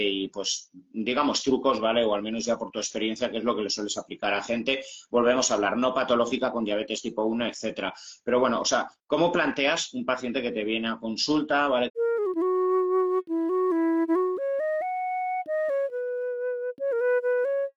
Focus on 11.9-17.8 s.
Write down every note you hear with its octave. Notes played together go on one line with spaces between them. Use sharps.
A#4
G#4
F#4
E4
F#4
E4
F#4
E4
E4
F#4
C#5
D#5
F#5
D#5
C#5
B4
C#5
A#4
B4
B4
C#5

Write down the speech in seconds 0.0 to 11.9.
Y pues, digamos, trucos, ¿vale? O al menos ya por tu experiencia, que es lo que le sueles aplicar a gente. Volvemos a hablar, no patológica con diabetes tipo 1, etcétera. Pero bueno, o sea, ¿cómo planteas un paciente que te viene a consulta, ¿vale?